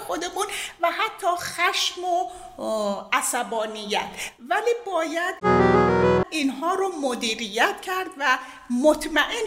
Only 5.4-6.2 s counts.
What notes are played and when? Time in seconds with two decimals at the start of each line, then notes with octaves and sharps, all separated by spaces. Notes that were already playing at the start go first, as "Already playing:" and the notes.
5.44 E2 B2 F#3 G#4
5.59 G4
5.73 G#4
5.87 A#4
6.02 B4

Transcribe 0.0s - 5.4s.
خودمون و حتی خشم و عصبانیت. ولی باید